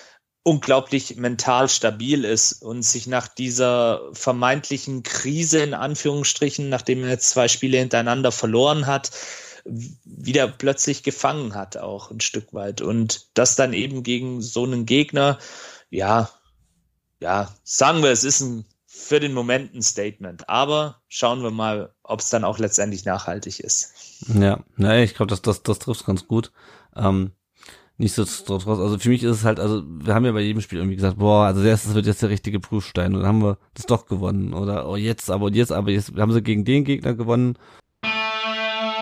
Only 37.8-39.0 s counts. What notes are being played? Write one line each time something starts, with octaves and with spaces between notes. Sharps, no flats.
A3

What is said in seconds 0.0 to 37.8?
unglaublich mental stabil ist und sich nach dieser vermeintlichen Krise in Anführungsstrichen, nachdem er jetzt zwei Spiele hintereinander verloren hat, wieder plötzlich gefangen hat, auch ein Stück weit. Und das dann eben gegen so einen Gegner, ja, ja, sagen wir, es ist ein, für den Moment ein Statement. Aber schauen wir mal, ob es dann auch letztendlich nachhaltig ist. Ja, naja, ich glaube, das, das, das trifft ganz gut. Ähm, nichtsdestotrotz, also für mich ist es halt, also wir haben ja bei jedem Spiel irgendwie gesagt, boah, also das wird jetzt der richtige Prüfstein und dann haben wir das doch gewonnen oder oh jetzt, aber jetzt, aber jetzt haben sie gegen den Gegner gewonnen